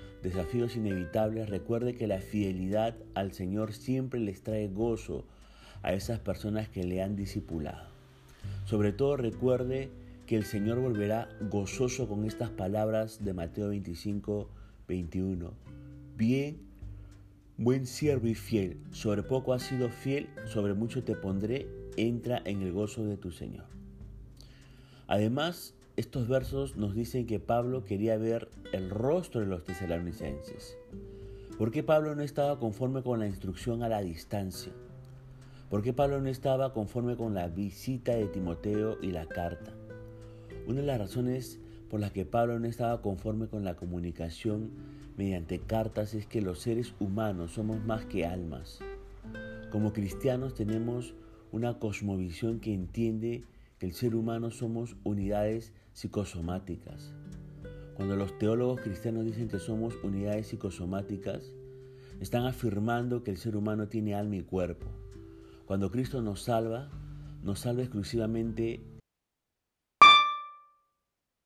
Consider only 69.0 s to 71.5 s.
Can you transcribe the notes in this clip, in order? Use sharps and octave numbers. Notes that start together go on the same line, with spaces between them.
D6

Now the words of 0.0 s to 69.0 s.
desafíos inevitables, recuerde que la fidelidad al Señor siempre les trae gozo a esas personas que le han discipulado. Sobre todo recuerde que el Señor volverá gozoso con estas palabras de Mateo 25, 21. Bien Buen siervo y fiel, sobre poco has sido fiel, sobre mucho te pondré, entra en el gozo de tu Señor. Además, estos versos nos dicen que Pablo quería ver el rostro de los tesalonicenses. ¿Por qué Pablo no estaba conforme con la instrucción a la distancia? ¿Por qué Pablo no estaba conforme con la visita de Timoteo y la carta? Una de las razones por las que Pablo no estaba conforme con la comunicación mediante cartas es que los seres humanos somos más que almas. Como cristianos tenemos una cosmovisión que entiende que el ser humano somos unidades psicosomáticas. Cuando los teólogos cristianos dicen que somos unidades psicosomáticas, están afirmando que el ser humano tiene alma y cuerpo. Cuando Cristo nos salva, nos salva exclusivamente